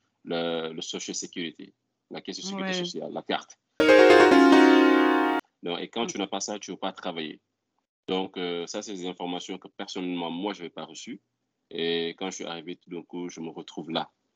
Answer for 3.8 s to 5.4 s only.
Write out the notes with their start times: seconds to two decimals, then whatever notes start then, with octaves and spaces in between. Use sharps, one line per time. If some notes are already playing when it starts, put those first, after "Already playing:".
Already playing: D#4 A#4 C#5
3.89 G#4 C5
3.99 F#4 A#4
4.10 F4 G#4
4.20 D#4 F#4
4.31 C#4 F4
4.52 D#4 F#4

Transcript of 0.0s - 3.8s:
le, le, Social Security, la caisse de sécurité sociale, la carte.